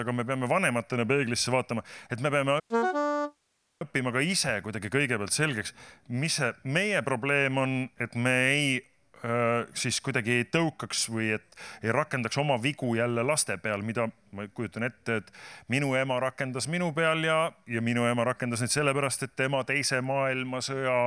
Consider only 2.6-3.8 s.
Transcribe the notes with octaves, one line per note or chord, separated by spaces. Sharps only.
A#3
F#4
D4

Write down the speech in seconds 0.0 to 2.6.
aga me peame vanematena peeglisse vaatama, et me peame